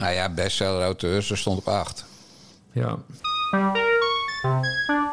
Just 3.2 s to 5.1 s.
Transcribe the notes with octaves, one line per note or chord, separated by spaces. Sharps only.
D#6
G3
A#4
C#6
A6
C3
G#6
D4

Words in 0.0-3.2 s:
Nou ja, bestseller-auteurs, er stond op 8. Ja.